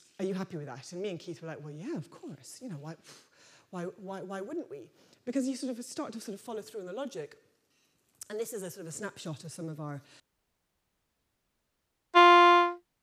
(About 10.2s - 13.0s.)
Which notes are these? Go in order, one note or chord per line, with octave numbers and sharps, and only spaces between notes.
F4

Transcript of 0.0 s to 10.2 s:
are you happy with that? And me and Keith were like, well, yeah, of course. You know, why, why, why, why wouldn't we? Because you sort of start to sort of follow through on the logic. And this is a sort of a snapshot of some of our